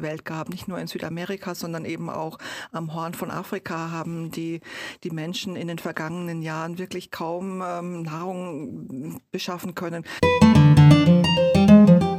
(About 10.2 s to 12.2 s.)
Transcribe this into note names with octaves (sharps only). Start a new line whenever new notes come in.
B4
A3
D3
D3
D4
F3
A#5
C5
G3
G#3
F3
G4